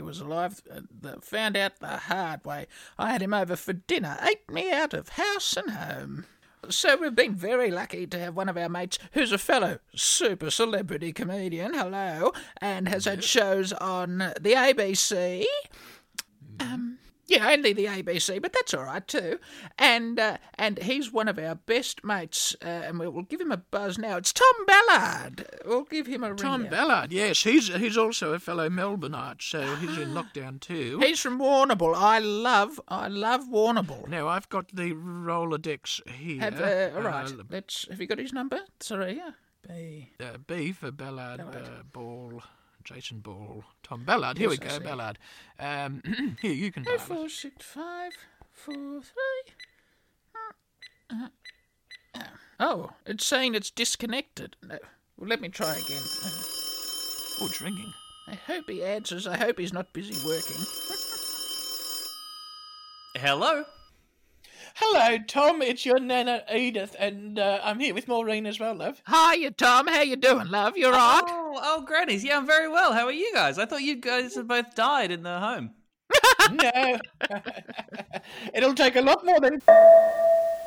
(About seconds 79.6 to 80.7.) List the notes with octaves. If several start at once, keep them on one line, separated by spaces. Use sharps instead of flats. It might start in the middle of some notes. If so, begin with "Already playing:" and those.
E5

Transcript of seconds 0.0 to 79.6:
was alive. Uh, the, found out the hard way. I had him over for dinner, ate me out of house and home. So we've been very lucky to have one of our mates who's a fellow super celebrity comedian, hello, and has had shows on the ABC. Um, yeah, only the ABC, but that's all right too. And uh, and he's one of our best mates, uh, and we'll, give him a buzz now. It's Tom Ballard. We'll give him a ring. Tom. Ballard, yes, he's he's also a fellow Melbourneite, so he's in lockdown too. He's from Warrnambool. I love, I love Warrnambool. Now I've got the Rolodex here. Have, uh, all right, Uh, let's. Have you got his number? Sorry, yeah. B. uh, B for Ballard, Uh, Ball, Jason Ball, Tom Ballard. Here Yes, we go, see. Ballard. Um, here you can Oh, dial it. four six five four three. Uh, uh, Oh, it's saying it's disconnected. No. Well, let me try again. Uh, Oh, it's ringing. I hope he answers. I hope he's not busy working. Hello. Hello, Tom. It's your nana Edith, and uh, I'm here with Maureen as well, love. Hiya, Tom. How you doing, love? You all right? Oh, oh, grannies. Yeah, I'm very well. How are you guys? I thought you guys had both died in the home. No. It'll take a lot more than